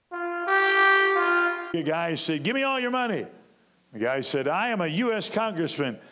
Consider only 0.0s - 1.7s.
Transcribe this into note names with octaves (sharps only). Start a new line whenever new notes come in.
F4
G4
F4